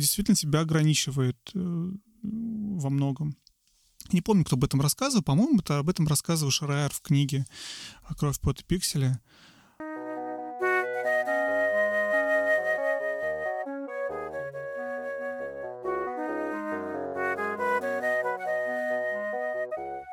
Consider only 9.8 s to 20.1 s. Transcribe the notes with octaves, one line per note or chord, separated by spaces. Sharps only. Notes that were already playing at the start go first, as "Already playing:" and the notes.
Already playing: D#4
B2
B3
B3
B2 F#4
B2 B4
F#5
B3 D#5
C#4 D#5
G#2
G#3
G#2
C#4
G#2
F#3
C#4
C#3
D#2
F#3
C#4
B3 C#5
D#2 G#4
C#3 C#5
D#2 C#5
B3
D#2
B3
C#2
B2
C#2 F#4
B3
D#4
C#2
G#3
F#2
C#3
F#2 F#4
G#3 G#4
F#2 B4
B3 C#5
B2 D#5
F#3 B4
F#5
B2 D#5
B3
B2
G#3
B3
B2
D#5
C#2 F#5